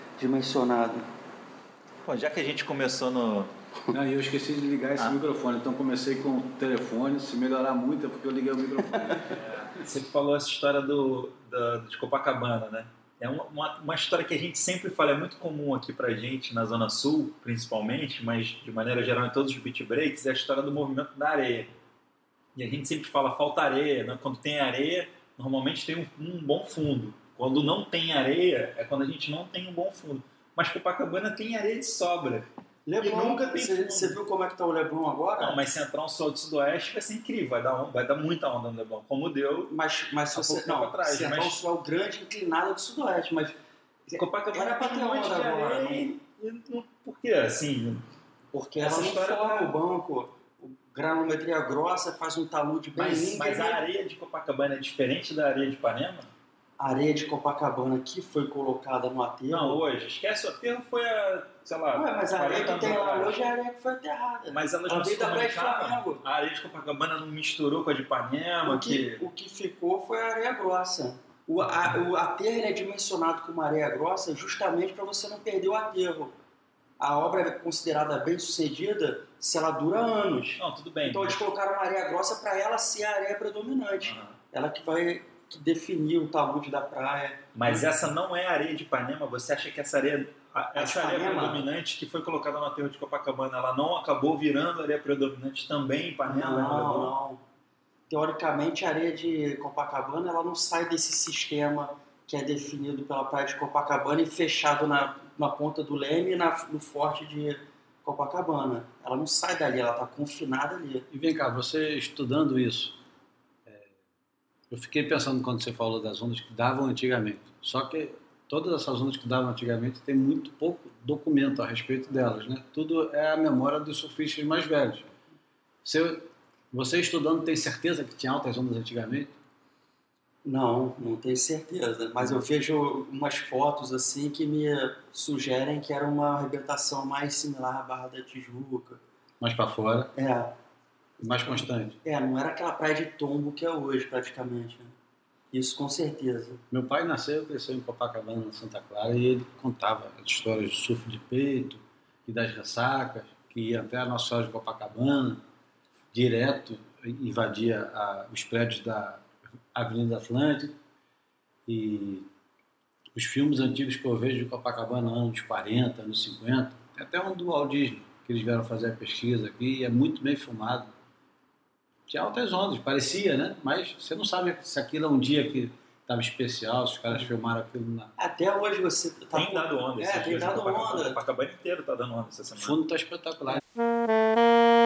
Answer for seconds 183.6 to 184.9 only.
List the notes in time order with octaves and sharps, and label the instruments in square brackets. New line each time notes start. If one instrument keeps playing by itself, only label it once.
[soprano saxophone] A#3
A3
A#3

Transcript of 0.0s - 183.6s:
dimensionado. Bom, já que a gente começou no. Não, eu esqueci de ligar esse Ah. microfone, então comecei com o telefone. Se melhorar muito é porque eu liguei o microfone. Você falou essa história do, da- de Copacabana, né? É uma, uma, uma história que a gente sempre fala, é muito comum aqui pra gente, na Zona Sul, principalmente, mas de maneira geral em todos os beat breaks, é a história do movimento da areia. E a gente sempre fala, falta areia, né? Quando tem areia, normalmente tem um, um bom fundo. Quando não tem areia, é quando a gente não tem um bom fundo. Mas Copacabana tem areia de sobra. E nunca tem você, fundo. você viu como é que tá o Leblon agora? Não, mas se entrar um sol do sudoeste vai ser incrível, vai dar, vai dar muita onda no Leblon, como deu Mas, mas se você. Não, atrás, você mas- só o grande inclinado do sudoeste, mas Copacabana Era pra ter um monte de agora, areia e- e não- Por quê? Assim, porque Essa história forma tá- o banco, o granometria grossa, faz um talude bem mas, mas a areia de Copacabana é diferente da areia de Ipanema? A areia de Copacabana que foi colocada no aterro. Não, hoje. Esquece, o aterro foi a, sei lá, Ué, mas a areia 40 que tem lá hoje é a areia que foi aterrada. Mas Ela não se. Flamengo. A areia de Copacabana não misturou com a de Ipanema, O que, que... o que ficou foi a areia grossa. O, a, o aterro é dimensionado com uma areia grossa justamente para você não perder o aterro. A obra é considerada bem sucedida se ela dura anos. Não, tudo bem. Então eles colocaram uma areia grossa para ela ser a areia predominante. Aham. Ela que vai que definir o talude da praia. Mas essa não é a areia de Ipanema? Você acha que essa areia, A essa areia predominante que foi colocada no aterro de Copacabana, ela não acabou virando areia predominante também em Ipanema? Não, Leblon? não. teoricamente, a areia de Copacabana ela não sai desse sistema que é definido pela praia de Copacabana e fechado na, na ponta do leme na, no forte de Copacabana. Ela não sai dali, ela está confinada ali. E vem cá, você estudando isso, é, eu fiquei pensando quando você falou das ondas que davam antigamente. Só que todas essas ondas que davam antigamente tem muito pouco documento a respeito delas, né? Tudo é a memória dos surfistas mais velhos. Você, você estudando tem certeza que tinha altas ondas antigamente? Não, não tenho certeza. Mas eu vejo umas fotos assim que me sugerem que era uma arrebentação mais similar à Barra da Tijuca. Mais para fora, É, mais constante. é, não era aquela praia de tombo que é hoje, praticamente. né? Isso com certeza. Meu pai nasceu e cresceu em Copacabana, na Santa Clara, e ele contava as histórias de surf de peito e das ressacas, que ia até a Nossa Senhora de Copacabana, direto invadia a- os prédios da Avenida Atlântica. E os filmes antigos que eu vejo de Copacabana, anos 40, anos 50, tem até um do Walt Disney, que eles vieram fazer a pesquisa aqui, e é muito bem filmado. Tinha altas ondas, parecia, né? Mas você não sabe se aquilo é um dia que estava especial, se os caras filmaram aquilo na. Até hoje você tá Tem dado onda É, tem dado onda. Copacabana inteiro tá dando onda essa O semana. fundo está espetacular, É.